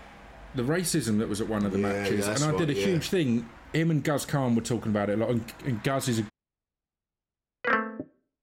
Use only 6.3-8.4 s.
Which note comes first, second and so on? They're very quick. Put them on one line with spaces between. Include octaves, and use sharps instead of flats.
B4 A#3 C4 A3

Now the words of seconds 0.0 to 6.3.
the racism that was at one of the Yeah, matches, that's and I did a yeah. huge thing. Him and Guz Khan were talking about it a lot, and, and Guz is a